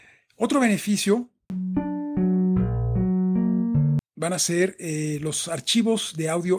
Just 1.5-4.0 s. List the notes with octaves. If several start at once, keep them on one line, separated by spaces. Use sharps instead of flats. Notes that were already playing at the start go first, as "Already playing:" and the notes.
Already playing: F#3
D4
F#3
A#1
F#3
A#3
D3